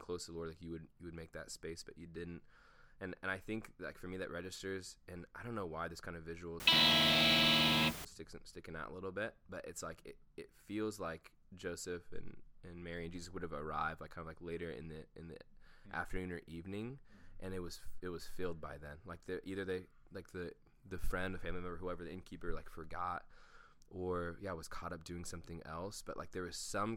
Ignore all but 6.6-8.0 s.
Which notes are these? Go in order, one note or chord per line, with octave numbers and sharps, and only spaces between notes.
D#2 E4